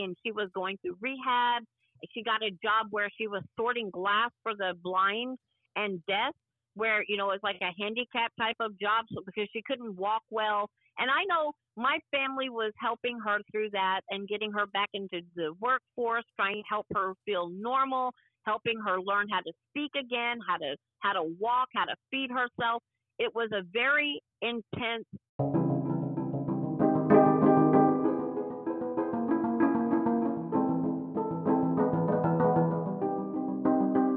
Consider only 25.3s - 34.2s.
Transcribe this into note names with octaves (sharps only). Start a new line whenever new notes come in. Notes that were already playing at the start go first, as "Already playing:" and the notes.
C#3
E3 G3 C4 E4
C#3
E3 G3 C4 E4
C#3
E3 G3 C4 E4
C#3
E3 G3 C4 E4
D#3
G#3 C4 D#4 G4
D#3
G#3 C4 D#4 G4
D#3
G#3 C4 D#4 G4
D#3
G#3 C4 D#4 G4
B3
E4 G#4 C5
B3
E4 G#4 C5
B3
E4 G#4 C5
B3
E4 G#4 C5
A#3
C#4 E4
A#3
C#4 E4
A#3
C#4 E4
A#3
C#4 E4
E3
G#3 C4 E4 A4
E3
G#3 C4 E4 A4
E3
G#3 C4 E4 A4
E3
G#3 C4 E4 A4
E3
G#3 B3
E3
G#3 B3
E3
G#3 B3
E3
G#3 B3
G3
C4 D#4 G4
G3
C4 D#4 G4
G3
C4 D#4 G4
G3
C4 D#4 G4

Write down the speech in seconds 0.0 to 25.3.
And she was going through rehab. She got a job where she was sorting glass for the blind and deaf, where, you know, it was like a handicap type of job so, because she couldn't walk well. And I know my family was helping her through that and getting her back into the workforce, trying to help her feel normal, helping her learn how to speak again, how to how to walk, how to feed herself. It was a very intense